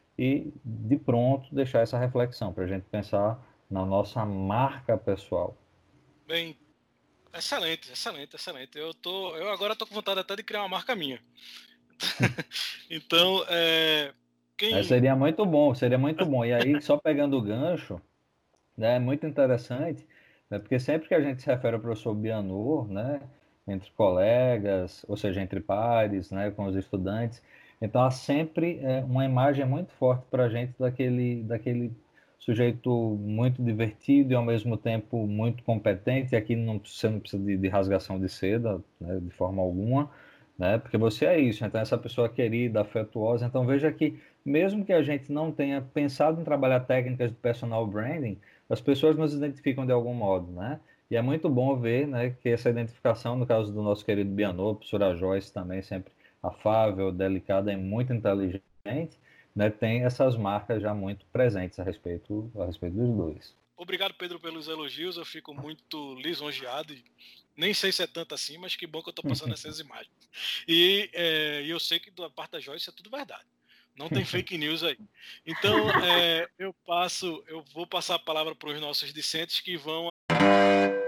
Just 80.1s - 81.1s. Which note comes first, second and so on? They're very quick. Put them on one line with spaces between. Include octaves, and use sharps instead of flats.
E2 A#2 G2